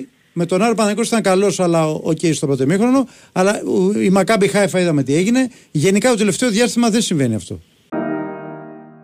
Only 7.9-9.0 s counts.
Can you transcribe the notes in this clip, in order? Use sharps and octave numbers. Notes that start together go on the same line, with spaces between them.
D#3 G3 A#3 D#4 E4